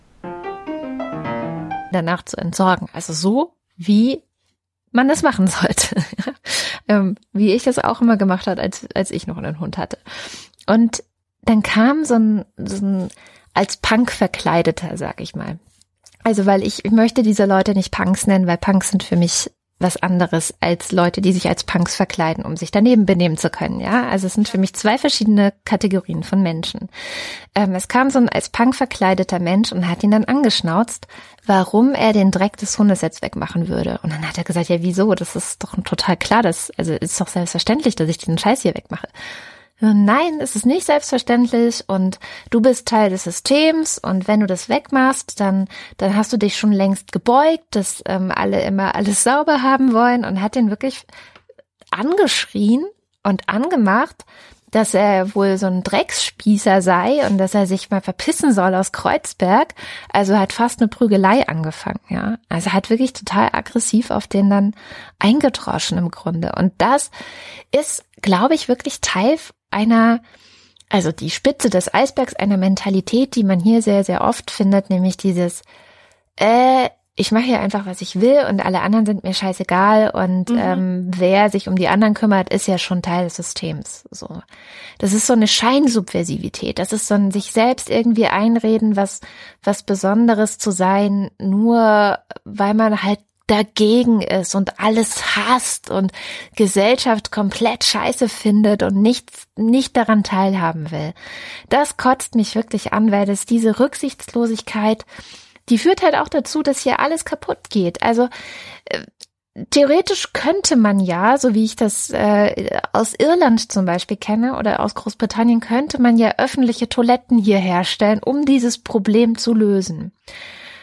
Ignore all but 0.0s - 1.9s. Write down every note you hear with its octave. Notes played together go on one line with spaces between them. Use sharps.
F3
G4
D#4
C4
E5
D#2
A#2
E3
G#2
G5